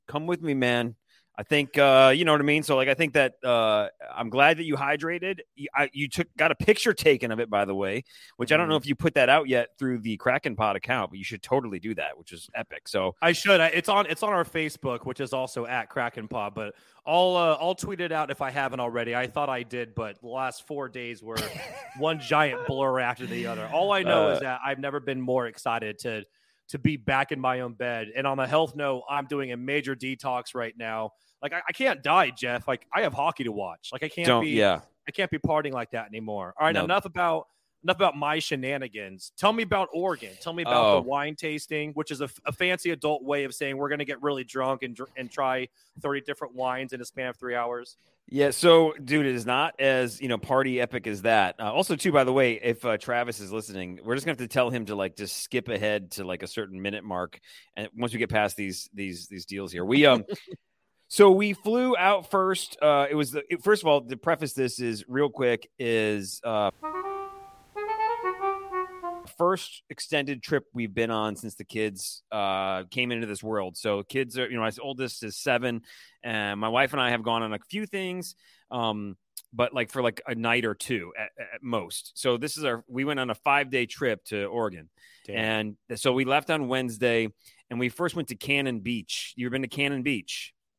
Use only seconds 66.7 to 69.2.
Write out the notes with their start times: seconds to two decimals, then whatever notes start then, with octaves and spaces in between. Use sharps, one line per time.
66.83 D#4
66.94 F#4
67.03 G4
67.77 G#4
67.88 A4
67.99 A4
68.08 A#4
68.24 F#4
68.41 G4
68.72 F#4
69.03 F4